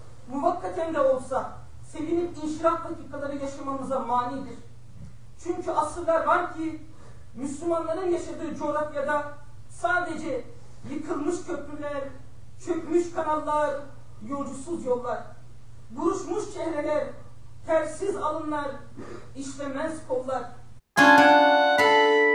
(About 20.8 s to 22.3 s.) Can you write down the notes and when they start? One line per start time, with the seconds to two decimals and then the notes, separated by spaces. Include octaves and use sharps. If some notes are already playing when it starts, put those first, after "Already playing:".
20.97 C#4 D4 F4 G#5
21.18 D4 F#5
21.78 A4 F5 B5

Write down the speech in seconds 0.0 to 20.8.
muvakkaten de olsa sevinip inşirah dakikaları yaşamamıza manidir. Çünkü asırlar var ki Müslümanların yaşadığı coğrafyada sadece yıkılmış köprüler, çökmüş kanallar, yolcusuz yollar, buruşmuş çehreler, tersiz alınlar, işlemez kollar,